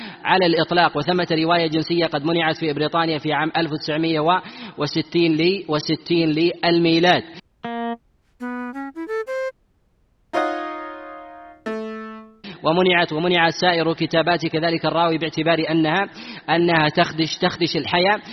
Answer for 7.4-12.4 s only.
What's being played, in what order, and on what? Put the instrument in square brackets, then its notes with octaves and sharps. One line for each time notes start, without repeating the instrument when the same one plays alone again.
[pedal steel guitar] A#3
[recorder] B3
C#4
E4
A4
C5
[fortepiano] D#4 F4 C#5 D#5 F#5
A3